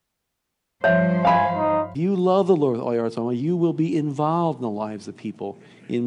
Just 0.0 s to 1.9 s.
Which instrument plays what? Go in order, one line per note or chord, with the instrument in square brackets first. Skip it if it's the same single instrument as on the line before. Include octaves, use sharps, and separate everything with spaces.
[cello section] G2 F3 C5 [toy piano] C#5 E5
[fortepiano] F5 B5 [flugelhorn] G#5
[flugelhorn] D#4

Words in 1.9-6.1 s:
you love the Lord with all your heart soul, you will be involved in the lives of people in